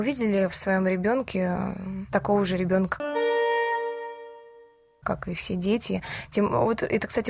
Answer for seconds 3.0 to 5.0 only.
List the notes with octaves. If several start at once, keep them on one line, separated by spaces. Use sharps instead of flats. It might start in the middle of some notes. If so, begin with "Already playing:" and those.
Already playing: D4
A#4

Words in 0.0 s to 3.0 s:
увидели в своем ребенке э, такого же ребенка,